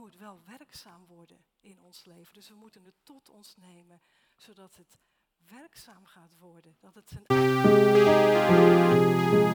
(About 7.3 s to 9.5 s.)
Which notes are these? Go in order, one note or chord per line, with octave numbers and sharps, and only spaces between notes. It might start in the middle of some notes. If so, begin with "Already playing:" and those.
Already playing: C3 G4
G#3
G#4
D#4 G4
F4
F3 F4
G4
C3 G#4
G#4
G#3